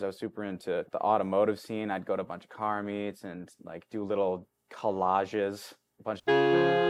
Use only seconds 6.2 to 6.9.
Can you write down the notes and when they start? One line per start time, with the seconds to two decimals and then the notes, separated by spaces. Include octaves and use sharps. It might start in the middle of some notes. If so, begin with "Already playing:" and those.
6.28 C#3 F4 G#4
6.53 F3